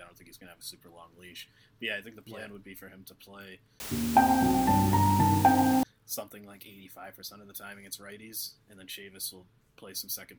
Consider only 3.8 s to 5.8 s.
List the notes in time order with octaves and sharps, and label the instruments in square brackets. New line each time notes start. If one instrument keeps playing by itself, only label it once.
[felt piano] D#2
C4 G5
B1
G1 A5
G1 A#5
D#3 A5
C4 G5